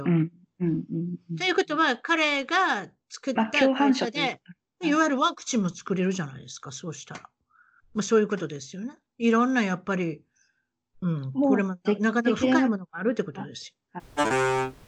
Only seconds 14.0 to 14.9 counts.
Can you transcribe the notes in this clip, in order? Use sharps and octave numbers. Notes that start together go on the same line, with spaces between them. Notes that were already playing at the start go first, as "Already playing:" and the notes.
D3
A2
C3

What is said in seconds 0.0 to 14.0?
うん。うん。うん。うんということは、彼が作った会社で、いわゆるワクチンも作れるじゃないですか、そうしたら。まあ、そういうことですよね。いろんな、やっぱり、うん。これもでなかなか深いものがあるってことですよ。